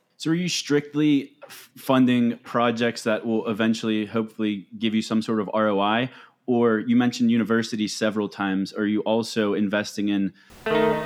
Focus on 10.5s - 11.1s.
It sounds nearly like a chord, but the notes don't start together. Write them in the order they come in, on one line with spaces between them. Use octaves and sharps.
A3 D#3 D#4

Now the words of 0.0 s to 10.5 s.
So, are you strictly funding projects that will eventually, hopefully, give you some sort of ROI, or you mentioned university several times are you also investing in